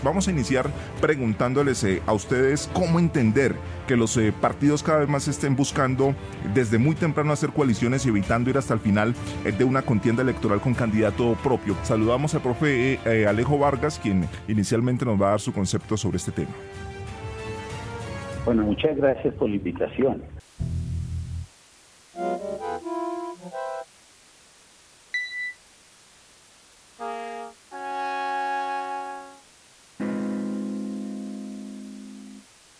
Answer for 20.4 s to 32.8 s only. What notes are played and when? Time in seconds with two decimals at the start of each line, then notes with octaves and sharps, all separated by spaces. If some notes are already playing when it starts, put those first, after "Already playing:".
20.60 F1 E2 B2
22.16 F#3 G#3 B3 F4 F5
22.35 D2 G3 G#3
22.60 E2 F4 G#4 A4 B4 G5
22.82 E4 F4
23.37 F3 F#3
23.53 B4 C5 E5 G5
25.14 B6
26.99 A#3 G#4
27.72 C#4 F#4 G#5
30.00 G#3 C4 D#4 F4 B4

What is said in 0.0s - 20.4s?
Vamos a iniciar preguntándoles eh, a ustedes cómo entender que los eh, partidos cada vez más estén buscando desde muy temprano hacer coaliciones y evitando ir hasta el final de una contienda electoral con candidato propio. Saludamos al profe Alejo Vargas, quien inicialmente nos va a dar su concepto sobre este tema. Bueno, muchas gracias por la invitación.